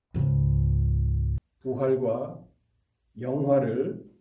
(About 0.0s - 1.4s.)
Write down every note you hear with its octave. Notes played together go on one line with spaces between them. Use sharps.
C#2 G#2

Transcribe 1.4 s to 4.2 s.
부활과 영화를